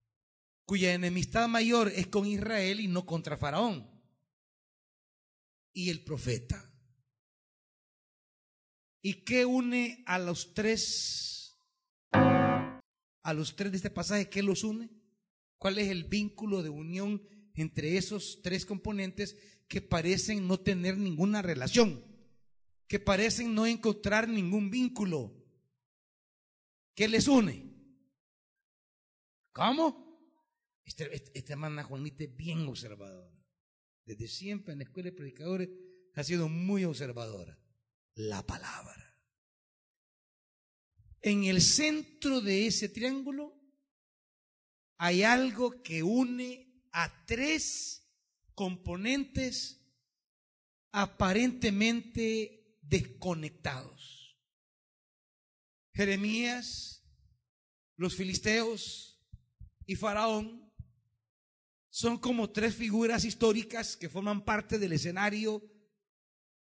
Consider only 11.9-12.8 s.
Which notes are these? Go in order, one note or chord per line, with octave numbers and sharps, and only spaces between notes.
G#1 A2 B3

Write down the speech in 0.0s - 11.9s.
cuya enemistad mayor es con Israel y no contra Faraón. Y el profeta. ¿Y qué une a los tres,